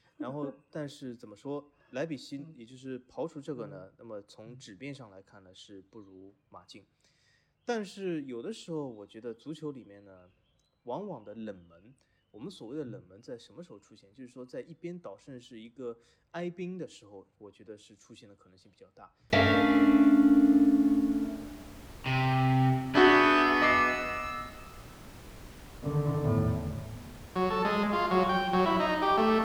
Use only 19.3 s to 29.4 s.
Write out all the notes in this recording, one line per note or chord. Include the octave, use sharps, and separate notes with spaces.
A3 C#4 D4 A#4 E5 F5
C3
B3 D4 F#4 G#4 E5 G6
D#5 D6 E6 C7
D3 D#3
E2 A2
F#3
A4
G#3
F4
F#3
G5
F#3
E4
D#4
G4
A3